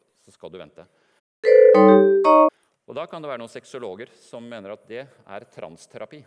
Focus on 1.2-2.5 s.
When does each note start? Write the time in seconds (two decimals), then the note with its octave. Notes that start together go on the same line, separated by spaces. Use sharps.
1.44 A4 B4 C5 D5
1.74 G3 D#4 A4 C#5 G5 C6
1.89 G4
2.24 D#4 C#5 D#5 A#5 C#6